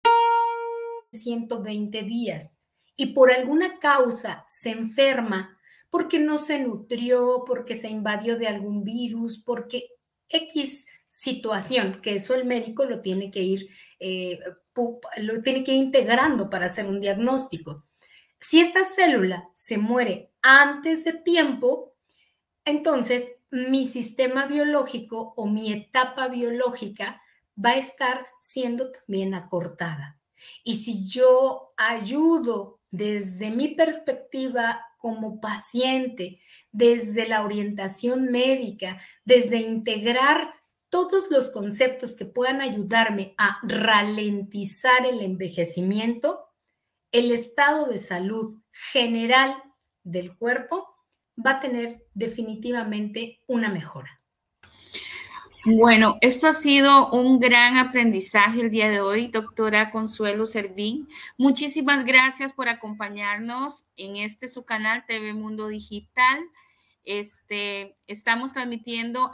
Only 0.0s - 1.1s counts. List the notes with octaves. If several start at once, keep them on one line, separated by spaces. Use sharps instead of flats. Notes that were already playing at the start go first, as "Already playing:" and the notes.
A#4